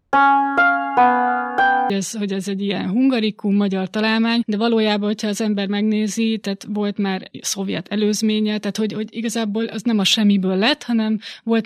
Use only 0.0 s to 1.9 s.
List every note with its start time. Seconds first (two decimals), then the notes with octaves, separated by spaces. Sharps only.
0.13 C#4
0.57 F5
0.97 B3
1.58 G5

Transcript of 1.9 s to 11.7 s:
ez, hogy ez egy ilyen hungarikum, magyar találmány, de valójában, hogyha az ember megnézi, tehát volt már szovjet előzménye, tehát hogy, hogy igazából az nem a semmiből lett, hanem volt